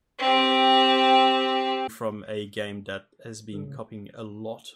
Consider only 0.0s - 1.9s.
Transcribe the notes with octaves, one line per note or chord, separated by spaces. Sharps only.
C4 G4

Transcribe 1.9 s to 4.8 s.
from a game that has been Mm. copying a lot